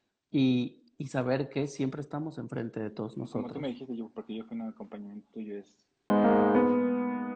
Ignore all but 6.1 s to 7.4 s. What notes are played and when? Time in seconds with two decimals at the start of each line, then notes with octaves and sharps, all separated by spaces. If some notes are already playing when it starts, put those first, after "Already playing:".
Already playing: G#2 G#3 B3 D#4
6.24 A#3
6.55 B3